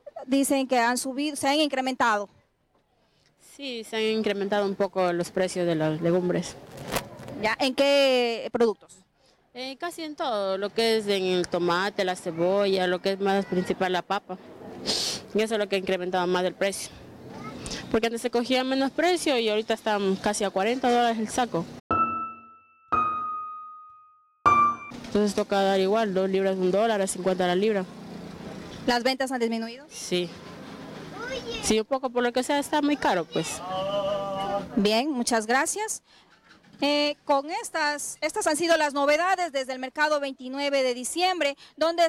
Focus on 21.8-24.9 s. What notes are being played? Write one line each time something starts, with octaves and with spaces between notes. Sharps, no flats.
E6
D#6
D6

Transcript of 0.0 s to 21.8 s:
Dicen que han subido, se han incrementado. Sí, se han incrementado un poco los precios de las legumbres. ¿Ya? ¿En qué productos? Eh, casi en todo, lo que es en el tomate, la cebolla, lo que es más principal la papa. Y eso es lo que ha incrementado más el precio. Porque antes se cogía menos precio y ahorita están casi a 40 dólares el saco.